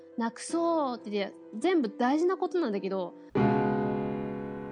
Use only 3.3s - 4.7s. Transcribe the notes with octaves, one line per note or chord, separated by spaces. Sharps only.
C#2 B2 G#3